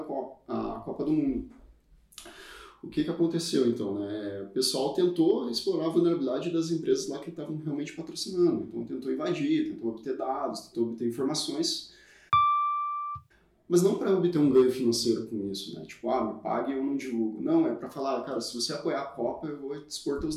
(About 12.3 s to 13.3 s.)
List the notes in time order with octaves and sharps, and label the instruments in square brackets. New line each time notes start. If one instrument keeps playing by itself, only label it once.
[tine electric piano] D6